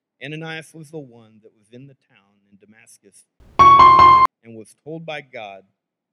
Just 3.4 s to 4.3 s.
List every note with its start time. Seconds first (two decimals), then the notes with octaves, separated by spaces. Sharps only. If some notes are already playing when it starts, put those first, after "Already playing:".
3.59 C#6
3.79 C6
3.99 C6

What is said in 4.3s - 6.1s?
and was told by God